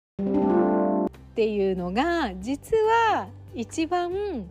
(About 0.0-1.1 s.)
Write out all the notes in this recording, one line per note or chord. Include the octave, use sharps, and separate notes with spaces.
G3
C4
D4
A3
F4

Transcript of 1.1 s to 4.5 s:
ていうのが実は一番